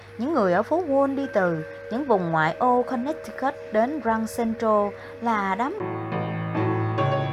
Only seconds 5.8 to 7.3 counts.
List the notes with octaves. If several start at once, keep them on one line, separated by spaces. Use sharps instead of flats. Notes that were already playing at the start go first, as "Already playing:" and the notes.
Already playing: A1 A2 F#3
A1
A2 F#3
C#2 C#5
C#5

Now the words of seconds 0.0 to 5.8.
những người ở phố Wall đi từ những vùng ngoại ô Connecticut đến Grand Central là đám